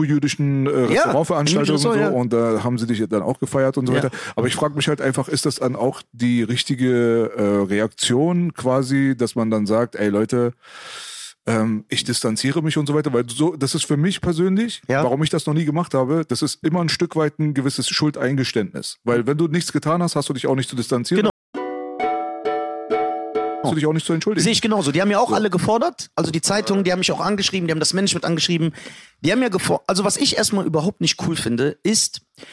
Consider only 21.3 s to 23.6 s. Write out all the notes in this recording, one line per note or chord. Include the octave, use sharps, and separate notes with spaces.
D4 F#4 B4
E4 A4 D5 F#5
E4 A4 D5 F#5
E4 A4 D5 F#5
E4 A4 D5 F#5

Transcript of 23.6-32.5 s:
hast du dich auch nicht zu entschuldigen. Sehe ich genauso. Die haben ja auch alle gefordert. Also die Zeitungen, die haben mich auch angeschrieben, die haben das Management angeschrieben. Die haben ja gefordert. Also was ich erstmal überhaupt nicht cool finde, ist